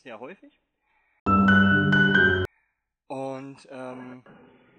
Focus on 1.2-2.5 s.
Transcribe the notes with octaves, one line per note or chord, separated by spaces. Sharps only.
G2 E6
F#6
D3 G3
F#6
F#2 G6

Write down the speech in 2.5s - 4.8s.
Und ähm,